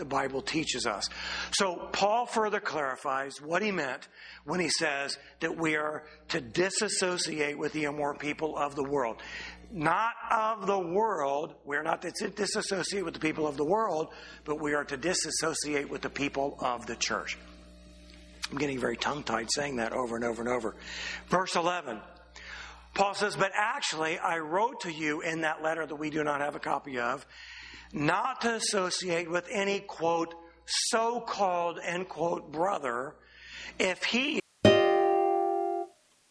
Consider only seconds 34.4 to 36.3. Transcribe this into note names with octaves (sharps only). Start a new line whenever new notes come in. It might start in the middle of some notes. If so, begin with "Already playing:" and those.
F4 G4 D#5